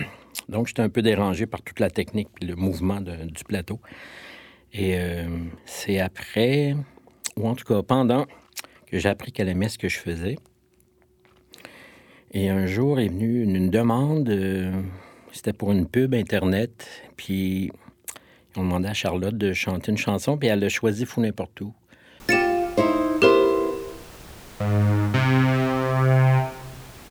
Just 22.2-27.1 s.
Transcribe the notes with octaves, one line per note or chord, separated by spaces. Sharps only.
F4 G4 A6 C#7 E7
D#4 E4 C5
B3 E4 G4 A#4 C5
G#2
C3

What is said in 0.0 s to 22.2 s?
Donc, j'étais un peu dérangé par toute la technique et le mouvement du plateau. Et euh, c'est après, ou en tout cas pendant, que j'ai appris qu'elle aimait ce que je faisais. Et un jour est venue une, demande, euh, c'était pour une pub Internet, puis on demandait à Charlotte de chanter une chanson, puis elle a choisi Fou n'importe où.